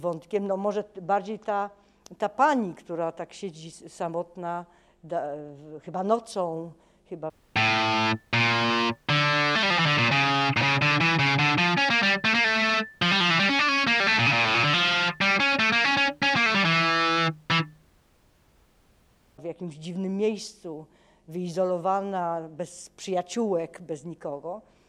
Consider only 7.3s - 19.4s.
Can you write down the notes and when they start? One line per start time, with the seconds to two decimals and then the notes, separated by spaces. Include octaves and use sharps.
7.56 A2
8.33 A#2
9.09 D3
9.55 A3
9.63 G3
9.70 F3
9.79 E3
9.86 D3
9.98 A#2
10.11 C#3
10.57 A#2
10.62 C#3
10.82 D3
11.01 E3
11.19 C#3
11.39 D3
11.58 F3
11.78 C#4
11.90 A#3
12.03 G3
12.25 A3
12.35 A#3
12.44 A3
13.02 F3
13.11 G3
13.20 F3
13.30 E3
13.40 G3
13.49 C#4
13.59 D4
13.68 C#4
13.87 A#3
14.00 G3
14.07 A3
14.19 A#2
14.26 C#3
14.33 A#2
14.45 A2
14.54 A#2
14.64 D3
14.73 F3
15.21 G3
15.40 C#4
15.59 A3
15.72 A#3
15.85 C#4
15.97 C#4
16.23 C#4
16.36 A#3
16.46 A3
16.55 G3
16.65 E3
17.51 E3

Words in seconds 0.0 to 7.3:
wątkiem? No może bardziej ta, ta pani, która tak siedzi samotna, da, chyba nocą, chyba